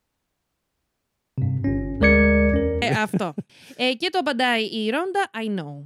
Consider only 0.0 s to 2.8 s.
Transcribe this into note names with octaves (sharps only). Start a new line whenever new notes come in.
G2 C3
G1 C#4
D2 G#3 A#4 D5 G#6 C#7
E2 C#4 A#4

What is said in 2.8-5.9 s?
Τε, αυτό. ε, και το απαντάει η Ρόντα, I know.